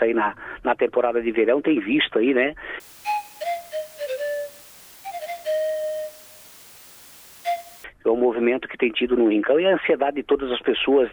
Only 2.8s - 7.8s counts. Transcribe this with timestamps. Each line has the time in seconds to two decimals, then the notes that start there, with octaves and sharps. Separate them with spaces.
3.06 G#5
3.41 D#5
3.45 F5
3.72 D#5
3.99 D5
4.08 C5
4.18 D5
5.05 G5
5.13 F5
5.21 D#5
5.27 F5
5.46 D#5
7.46 F5